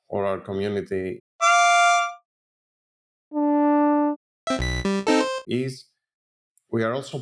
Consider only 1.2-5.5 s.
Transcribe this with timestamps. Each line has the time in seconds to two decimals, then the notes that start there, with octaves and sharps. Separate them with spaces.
1.42 F5 D6
3.34 D4
4.47 C4 E5
4.59 B1 B6
4.85 G3
5.07 C4 D#4 A4
5.20 C5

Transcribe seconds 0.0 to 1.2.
or our community